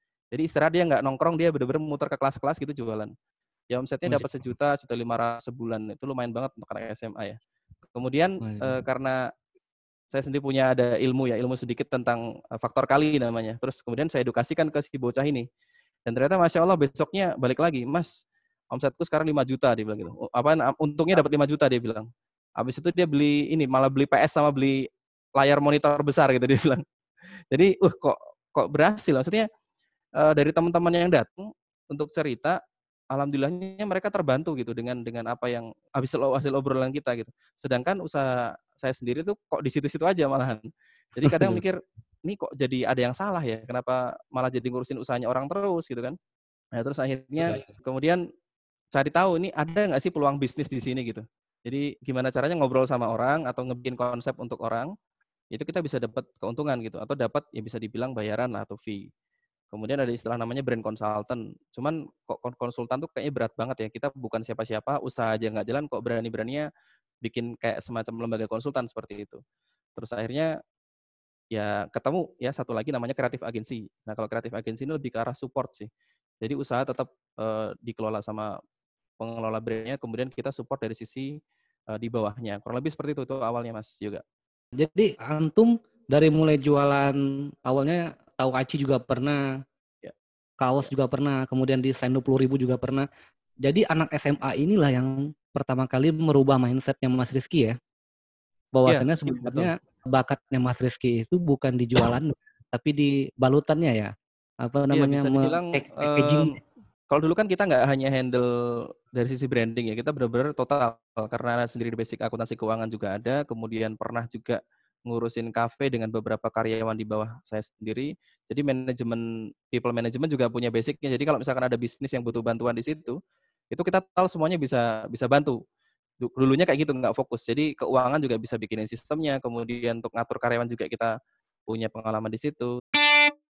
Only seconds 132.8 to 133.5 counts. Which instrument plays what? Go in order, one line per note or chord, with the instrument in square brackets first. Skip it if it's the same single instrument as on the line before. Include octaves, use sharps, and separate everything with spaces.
[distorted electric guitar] D4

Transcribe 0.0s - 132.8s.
Jadi istirahat dia nggak nongkrong, dia bener-bener muter ke kelas-kelas gitu jualan. Ya omsetnya dapat sejuta, juta lima ratus sebulan. Itu lumayan banget untuk anak SMA ya. Kemudian eh, karena saya sendiri punya ada ilmu ya, ilmu sedikit tentang eh, faktor kali namanya. Terus kemudian saya edukasikan ke si bocah ini. Dan ternyata Masya Allah besoknya balik lagi, Mas, omsetku sekarang 5 juta dia bilang gitu. Apa untungnya dapat 5 juta dia bilang. Habis itu dia beli ini malah beli PS sama beli layar monitor besar gitu dia bilang. Jadi, uh kok kok berhasil maksudnya uh, dari teman-teman yang datang untuk cerita alhamdulillahnya mereka terbantu gitu dengan dengan apa yang habis hasil obrolan kita gitu. Sedangkan usaha saya sendiri tuh kok di situ-situ aja malahan. Jadi kadang mikir ini kok jadi ada yang salah ya, kenapa malah jadi ngurusin usahanya orang terus gitu kan. Nah, terus akhirnya kemudian cari tahu ini ada nggak sih peluang bisnis di sini gitu. Jadi gimana caranya ngobrol sama orang atau ngebikin konsep untuk orang, itu kita bisa dapat keuntungan gitu atau dapat ya bisa dibilang bayaran lah atau fee. Kemudian ada istilah namanya brand consultant. Cuman kok konsultan tuh kayaknya berat banget ya. Kita bukan siapa-siapa, usaha aja nggak jalan kok berani-beraninya bikin kayak semacam lembaga konsultan seperti itu. Terus akhirnya ya ketemu ya satu lagi namanya kreatif agency. Nah kalau kreatif agency ini lebih ke arah support sih. Jadi usaha tetap uh, dikelola sama pengelola brandnya, kemudian kita support dari sisi uh, di bawahnya. Kurang lebih seperti itu, itu awalnya Mas juga. Jadi antum dari mulai jualan awalnya tahu aci juga pernah, ya. kaos juga pernah, kemudian desain 20 ribu juga pernah. Jadi anak SMA inilah yang pertama kali merubah mindsetnya Mas Rizky ya. Bahwasannya ya, sebenarnya betul. bakatnya Mas Rizky itu bukan di jualan, tapi di balutannya ya. Apa iya, namanya? Ya, bisa dibilang, packaging. Um, kalau dulu kan kita nggak hanya handle dari sisi branding ya, kita benar-benar total karena sendiri di basic akuntansi keuangan juga ada, kemudian pernah juga ngurusin kafe dengan beberapa karyawan di bawah saya sendiri. Jadi manajemen people management juga punya basicnya. Jadi kalau misalkan ada bisnis yang butuh bantuan di situ, itu kita tahu semuanya bisa bisa bantu. Dulunya kayak gitu nggak fokus. Jadi keuangan juga bisa bikinin sistemnya. Kemudian untuk ngatur karyawan juga kita punya pengalaman di situ.